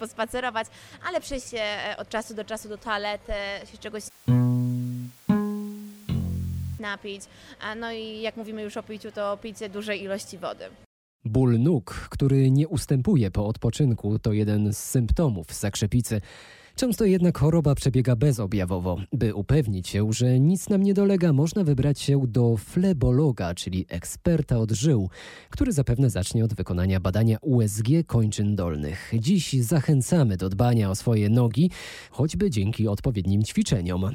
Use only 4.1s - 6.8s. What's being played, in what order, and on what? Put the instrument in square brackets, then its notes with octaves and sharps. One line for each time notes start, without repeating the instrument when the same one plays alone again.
[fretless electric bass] B2
G#3
F1